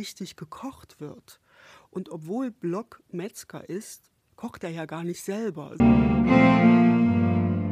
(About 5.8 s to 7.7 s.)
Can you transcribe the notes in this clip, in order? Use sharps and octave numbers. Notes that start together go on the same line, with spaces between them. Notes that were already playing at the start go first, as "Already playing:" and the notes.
Already playing: D2 C3 G3 A#3
A#2 F3 A3 C4
A#3
G2 F3 A3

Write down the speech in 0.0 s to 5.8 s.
richtig gekocht wird? Und obwohl Block Metzger ist, kocht er ja gar nicht selber,